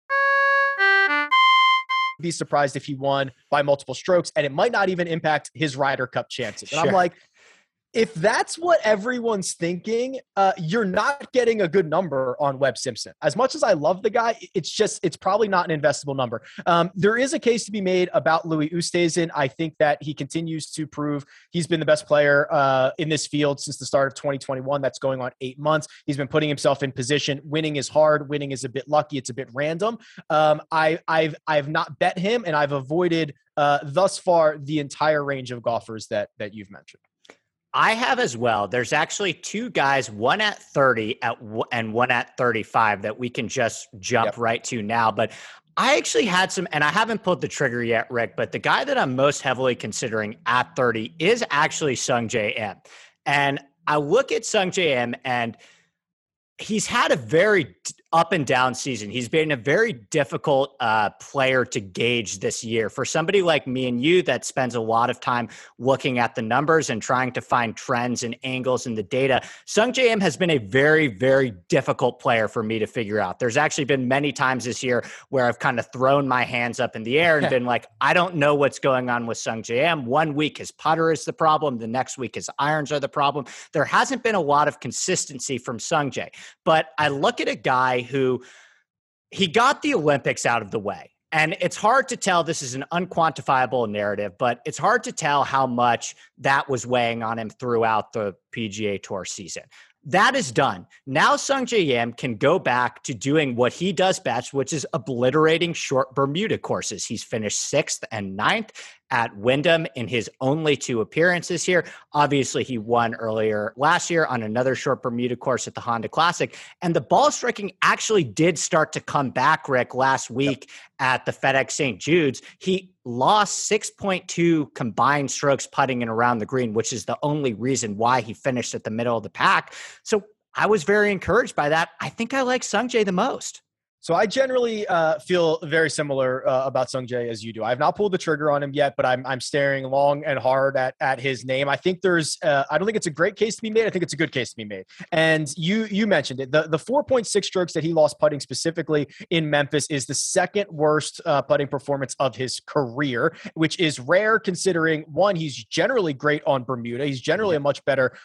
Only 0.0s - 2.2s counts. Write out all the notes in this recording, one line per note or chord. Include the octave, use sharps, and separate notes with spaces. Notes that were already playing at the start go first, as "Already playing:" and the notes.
C#5
G4
D4
C6
C6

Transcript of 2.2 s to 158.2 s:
be surprised if he won by multiple strokes, and it might not even impact his Ryder Cup chances. And sure. I'm like, if that's what everyone's thinking, uh, you're not getting a good number on Webb Simpson. As much as I love the guy, it's just it's probably not an investable number. Um, there is a case to be made about Louis Oosthuizen. I think that he continues to prove he's been the best player uh, in this field since the start of 2021. That's going on eight months. He's been putting himself in position. Winning is hard. Winning is a bit lucky. It's a bit random. Um, I, I've I've not bet him, and I've avoided uh, thus far the entire range of golfers that that you've mentioned. I have as well. There's actually two guys, one at 30 at and one at 35 that we can just jump yep. right to now. But I actually had some, and I haven't pulled the trigger yet, Rick. But the guy that I'm most heavily considering at 30 is actually Sungjae Im, and I look at Sungjae Im and he's had a very up and down season. He's been a very difficult uh, player to gauge this year for somebody like me and you that spends a lot of time looking at the numbers and trying to find trends and angles in the data. Sungjae Im has been a very, very difficult player for me to figure out. There's actually been many times this year where I've kind of thrown my hands up in the air and been like, I don't know what's going on with Sungjae Im. One week his putter is the problem, the next week his irons are the problem. There hasn't been a lot of consistency from Sung Sungjae, but I look at a guy who he got the Olympics out of the way. And it's hard to tell, this is an unquantifiable narrative, but it's hard to tell how much that was weighing on him throughout the PGA Tour season. That is done. Now Sungjae Im can go back to doing what he does best, which is obliterating short Bermuda courses. He's finished sixth and ninth at Wyndham in his only two appearances here. Obviously, he won earlier last year on another short Bermuda course at the Honda Classic. And the ball striking actually did start to come back, Rick, last week yep. at the FedEx St. Jude's. He lost 6.2 combined strokes putting and around the green, which is the only reason why he finished at the middle of the pack. So I was very encouraged by that. I think I like Sungjae the most. So I generally uh, feel very similar uh, about Sung Jae as you do. I have not pulled the trigger on him yet, but I'm I'm staring long and hard at at his name. I think there's uh, I don't think it's a great case to be made. I think it's a good case to be made. And you you mentioned it. The the 4.6 strokes that he lost putting specifically in Memphis is the second worst uh, putting performance of his career, which is rare considering one he's generally great on Bermuda. He's generally a much better